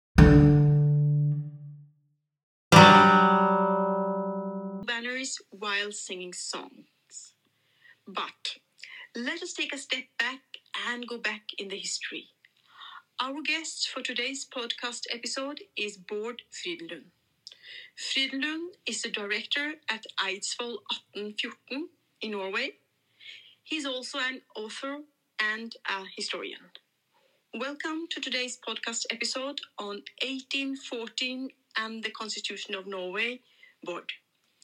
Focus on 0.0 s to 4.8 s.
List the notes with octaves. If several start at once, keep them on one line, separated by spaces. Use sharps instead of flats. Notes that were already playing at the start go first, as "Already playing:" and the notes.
D3
F#3 G3